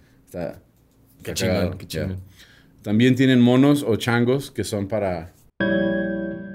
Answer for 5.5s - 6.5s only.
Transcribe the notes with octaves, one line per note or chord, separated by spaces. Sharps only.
A#1 G3 E4 C#5 G6 G#6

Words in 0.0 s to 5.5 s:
está, Qué está chingón, qué chingón. También tienen monos o changos que son para,